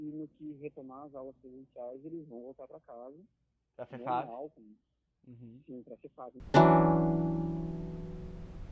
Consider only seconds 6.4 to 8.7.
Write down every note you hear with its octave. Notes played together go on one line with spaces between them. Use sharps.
E3 F#3 C#4 D4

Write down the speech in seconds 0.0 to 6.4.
no que retomar as aulas presenciais eles vão voltar para casa. Para ser fácil? Uhum. Sim, para ser fácil